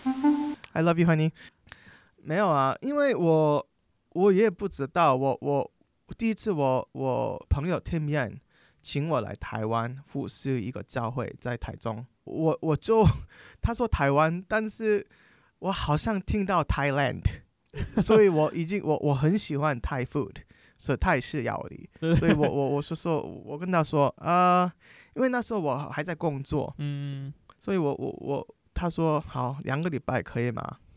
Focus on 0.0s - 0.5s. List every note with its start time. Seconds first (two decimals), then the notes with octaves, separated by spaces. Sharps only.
0.06 C4
0.23 D4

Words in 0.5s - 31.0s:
I love you honey。没有啊，因为我我也不知道，我我 第一次我我朋友 Tim Yan 请我来台湾服侍一个教会，在台中，我我就他说台湾，但是 我好像听到 Thailand，所以我已经我我很喜欢 Thai food，是泰式料理，对所以我我我是说，我跟他说啊、呃因为那时候我还在工作，嗯所以我我我他说好两个礼拜可以吗？